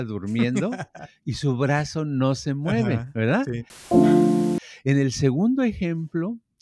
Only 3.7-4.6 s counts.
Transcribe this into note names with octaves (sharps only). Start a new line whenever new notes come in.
D3 F3 A3 C4 F4